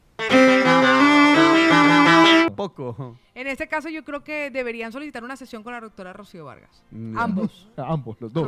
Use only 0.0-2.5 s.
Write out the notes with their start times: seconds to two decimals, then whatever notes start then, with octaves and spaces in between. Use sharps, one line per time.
0.19 A3
0.30 G3 C4
0.47 G3
0.64 E3 C4
0.82 C3
1.00 D4
1.35 D3 E4
1.53 G3
1.70 E3 D4
1.84 D3
1.88 E3
2.05 E3 E4
2.24 G3